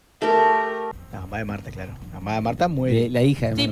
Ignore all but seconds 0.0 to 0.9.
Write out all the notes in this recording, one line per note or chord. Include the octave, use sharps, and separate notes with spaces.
A3 G4 A#4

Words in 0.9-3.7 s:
La mamá de Marta, claro. La mamá de Marta muere. De- la hija de Sí, Marta.